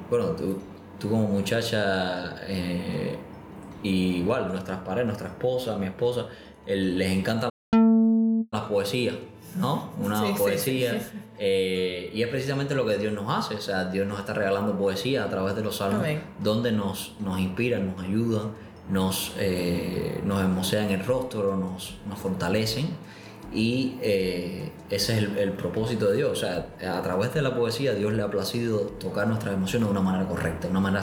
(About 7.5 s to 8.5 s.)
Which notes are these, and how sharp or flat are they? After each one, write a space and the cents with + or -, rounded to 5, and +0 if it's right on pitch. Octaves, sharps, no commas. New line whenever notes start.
A3 +35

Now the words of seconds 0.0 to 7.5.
bueno, tú, tú como muchacha, eh, igual nuestras parejas, nuestra esposa, mi esposa, el, les encantan